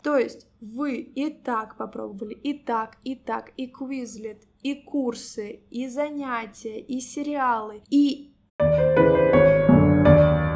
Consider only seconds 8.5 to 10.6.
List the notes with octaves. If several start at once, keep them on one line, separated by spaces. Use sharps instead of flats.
D#2 D5
C5
C#3 E3 B4
C5
G#1 C#5
F#2 D3
D#2 D5